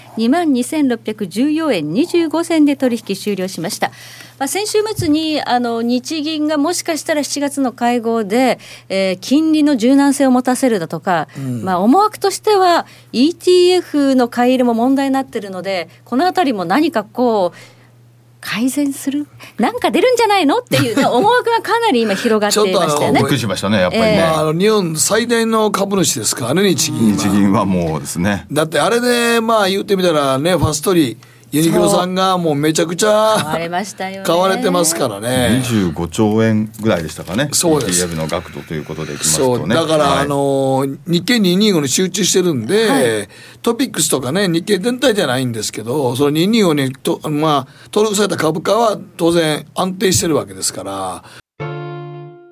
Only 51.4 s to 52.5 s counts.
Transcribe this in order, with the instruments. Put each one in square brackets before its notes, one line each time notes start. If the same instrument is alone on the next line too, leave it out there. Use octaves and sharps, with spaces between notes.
[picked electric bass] D3 [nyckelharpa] F4 [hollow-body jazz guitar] A4 C#5